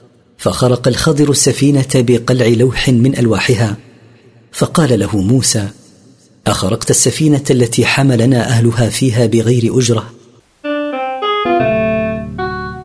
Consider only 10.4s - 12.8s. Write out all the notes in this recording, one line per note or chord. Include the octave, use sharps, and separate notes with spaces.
D4
C4
G#4
B3 F4
D1 C3 A3
F#4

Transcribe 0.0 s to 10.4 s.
فخرق الخضر السفينة بقلع لوح من ألواحها. فقال له موسى أخرقت السفينة التي حملنا أهلها فيها بغير أجرة